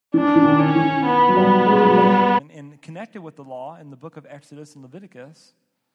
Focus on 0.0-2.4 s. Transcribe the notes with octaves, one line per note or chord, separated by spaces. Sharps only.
E3 D4
E3
D#3
C#4
E3
B3
F#3
G3
G#3
F#3
G3